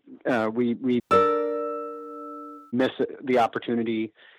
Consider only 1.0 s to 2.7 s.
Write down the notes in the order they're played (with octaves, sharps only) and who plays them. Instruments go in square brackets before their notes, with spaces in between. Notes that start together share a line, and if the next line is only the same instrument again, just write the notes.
[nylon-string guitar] D4 A#4 D5 [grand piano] E6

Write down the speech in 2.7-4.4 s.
miss the opportunity